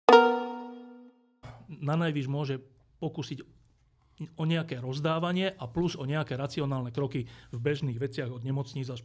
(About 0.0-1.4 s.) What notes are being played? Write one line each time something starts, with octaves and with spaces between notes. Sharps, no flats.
B3 A#4